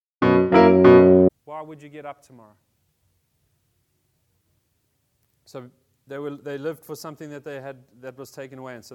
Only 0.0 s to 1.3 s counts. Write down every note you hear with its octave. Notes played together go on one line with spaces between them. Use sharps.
F#2 B2
F#2 A#3 E4 A#4
B2